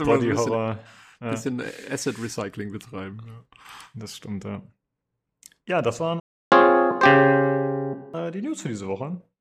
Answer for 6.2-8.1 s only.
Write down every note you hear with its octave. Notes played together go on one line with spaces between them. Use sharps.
C4 F4 G#4 C#5
C#3 G4 C5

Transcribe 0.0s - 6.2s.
man so ein bisschen, Horror. Ja, bisschen Asset Recycling betreiben. Ja. das stimmt, ja. Ja, das waren